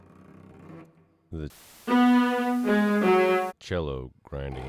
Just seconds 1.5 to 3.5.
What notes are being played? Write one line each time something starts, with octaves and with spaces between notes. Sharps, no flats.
B3
G#3
F#3